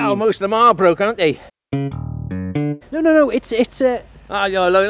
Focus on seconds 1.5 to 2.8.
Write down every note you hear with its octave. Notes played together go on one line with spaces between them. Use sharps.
C#3
D#1
F#2
D3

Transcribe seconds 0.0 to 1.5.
Oh, most of them are broke, aren't they?